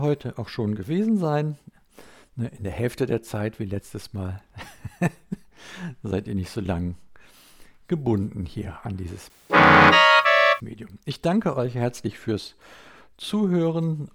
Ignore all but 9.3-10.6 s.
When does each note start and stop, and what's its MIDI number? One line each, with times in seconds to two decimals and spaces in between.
9.52 9.88 41
9.52 9.88 50
9.52 9.88 51
9.52 9.88 56
9.52 9.88 59
9.52 9.88 61
9.92 10.19 73
9.92 10.19 75
9.92 10.19 82
9.92 10.19 83
9.92 10.19 87
9.92 10.19 89
10.25 10.52 73
10.25 10.52 74
10.25 10.52 76